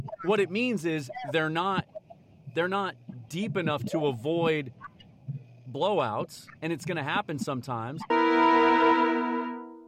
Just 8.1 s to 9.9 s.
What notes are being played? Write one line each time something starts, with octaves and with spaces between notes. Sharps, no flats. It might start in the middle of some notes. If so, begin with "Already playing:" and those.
Already playing: B3 E4 A#4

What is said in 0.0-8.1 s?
what it means is they're not they're not deep enough to avoid blowouts, and it's going to happen sometimes.